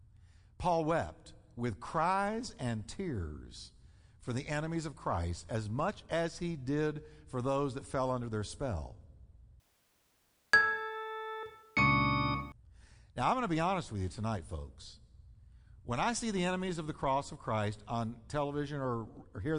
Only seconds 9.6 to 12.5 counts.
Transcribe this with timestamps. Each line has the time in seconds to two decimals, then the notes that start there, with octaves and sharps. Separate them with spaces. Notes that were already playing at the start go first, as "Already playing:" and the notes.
10.53 A4 E6 G#6
11.77 C#2 A#2 D4 C#6 D#6 C#7 D#7